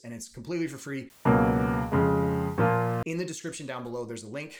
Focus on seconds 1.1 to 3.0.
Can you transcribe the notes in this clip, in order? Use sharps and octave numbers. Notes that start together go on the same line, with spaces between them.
C#2 B2 F#3 A#3
F2 C#3 G#3
A#2 F3 A#3 F4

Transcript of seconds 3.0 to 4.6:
In the description down below, there's a link.